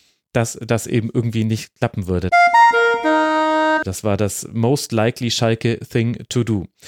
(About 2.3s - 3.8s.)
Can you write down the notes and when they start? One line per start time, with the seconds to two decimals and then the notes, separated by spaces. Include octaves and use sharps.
2.32 F5
2.54 A#5
2.73 A#4
3.04 D#4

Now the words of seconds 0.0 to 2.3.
dass das eben irgendwie nicht klappen würde.